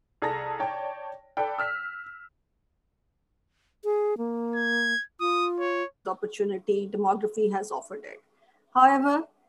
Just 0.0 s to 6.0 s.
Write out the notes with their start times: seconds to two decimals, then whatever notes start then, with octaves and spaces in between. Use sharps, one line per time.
0.22 C2 G#4 A4 A5 A#5 A#6
0.59 C#5 D5 G5 A5
1.37 A4 B4 D5 G5
1.58 E6 F6 B6
3.84 G#4
4.18 A#3
4.55 G#6
5.20 F4 D#6
5.60 C#5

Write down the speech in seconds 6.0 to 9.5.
the opportunity demography has offered it. However,